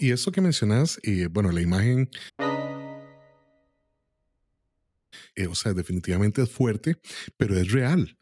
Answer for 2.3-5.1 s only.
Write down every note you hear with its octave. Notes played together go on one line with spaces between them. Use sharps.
C#3 D4 B4 D#5 A#5 B6